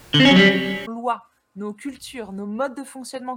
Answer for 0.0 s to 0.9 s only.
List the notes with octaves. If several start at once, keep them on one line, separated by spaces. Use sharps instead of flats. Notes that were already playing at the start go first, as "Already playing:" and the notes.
D3
C4
C#4
F#3
G3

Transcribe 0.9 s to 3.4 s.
lois, nos cultures, nos modes de fonctionnement